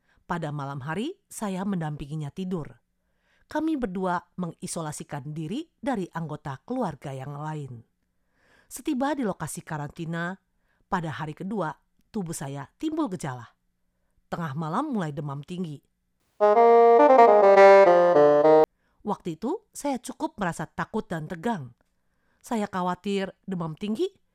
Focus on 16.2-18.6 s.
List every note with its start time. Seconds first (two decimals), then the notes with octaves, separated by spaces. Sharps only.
16.41 G#3
16.55 A#3
16.99 D4
17.09 C4
17.18 A#3
17.28 G#3
17.42 G3
17.56 G3
17.86 F3
18.15 D3
18.44 D#3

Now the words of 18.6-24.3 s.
Waktu itu saya cukup merasa takut dan tegang. Saya khawatir demam tinggi